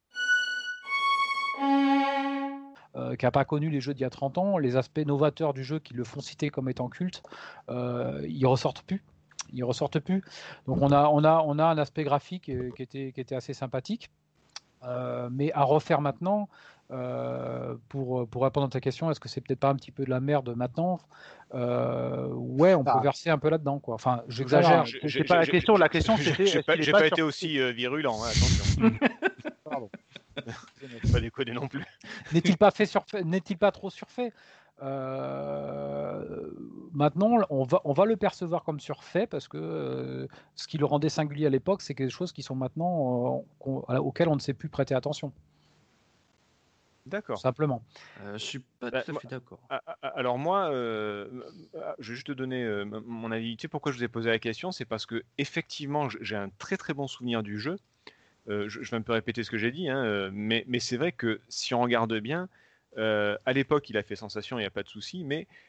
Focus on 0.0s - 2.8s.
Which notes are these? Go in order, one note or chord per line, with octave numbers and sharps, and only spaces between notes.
F#6
C#6
C#4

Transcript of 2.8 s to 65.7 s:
euh, qui n'a pas connu les jeux d'il y a 30 ans, les aspects novateurs du jeu qui le font citer comme étant culte, euh, ils ressortent plus. Ils ressortent plus. Donc on a, on a, on a un aspect graphique qui était, qui était assez sympathique. Euh, mais à refaire maintenant, euh, pour, pour répondre à ta question, est-ce que c'est peut-être pas un petit peu de la merde maintenant euh, Ouais, on ah. peut verser un peu là-dedans, quoi. Enfin, j'exagère. C'est pas la question. La question, c'était. J'ai pas, pas, été aussi euh, virulent. Hein, attention. Pardon. pas déconner non plus. N'est-il pas fait surfait N'est-il pas trop surfait? Euh, maintenant, on va, on va le percevoir comme surfait parce que euh, ce qui le rendait singulier à l'époque, c'est quelque chose qui sont maintenant euh, auxquelles on ne sait plus prêter attention. D'accord. Simplement. Euh, je suis pas bah, tout à fait d'accord. Alors moi, euh, je vais juste te donner euh, mon avis. Tu sais pourquoi je vous ai posé la question? C'est parce que effectivement, j'ai un très très bon souvenir du jeu. je, je, vais un peu répéter ce que j'ai dit, hein, mais, mais c'est vrai que si on regarde bien, euh, à l'époque, il a fait sensation, il n'y a pas de souci, mais